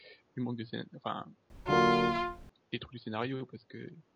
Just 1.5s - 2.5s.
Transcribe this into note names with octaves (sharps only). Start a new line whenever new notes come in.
D3 F#3 A#3 F4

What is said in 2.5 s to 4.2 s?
des trucs du scénario, parce que